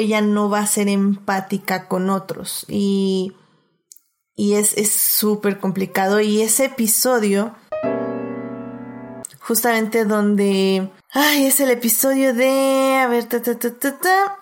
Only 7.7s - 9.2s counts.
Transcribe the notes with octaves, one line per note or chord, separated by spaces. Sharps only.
D#5
B2 G3 A#3 C#4 E5